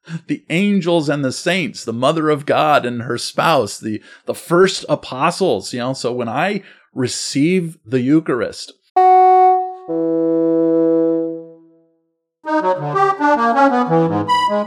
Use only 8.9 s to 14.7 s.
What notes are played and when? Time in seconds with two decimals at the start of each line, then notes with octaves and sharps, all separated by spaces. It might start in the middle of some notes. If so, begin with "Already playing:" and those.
8.97 F#4
9.89 E3
12.46 D#4
12.61 F#3
12.79 D3
12.94 G4
13.20 D4
13.36 A#3
13.55 C#4
13.71 B3
13.89 E3
14.07 G#2
14.28 B5
14.49 G#3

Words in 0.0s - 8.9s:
the angels and the saints, the mother of God and her spouse, the, the first apostles, you know. So when I receive the Eucharist,